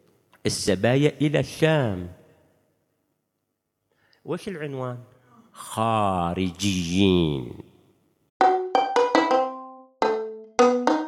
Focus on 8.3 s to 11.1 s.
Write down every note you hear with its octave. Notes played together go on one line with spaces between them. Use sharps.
F#4
G5
B4
E4
C4
A3
B3
D#4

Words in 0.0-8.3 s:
السبايا إلى الشام. وش العنوان؟ خارجيين.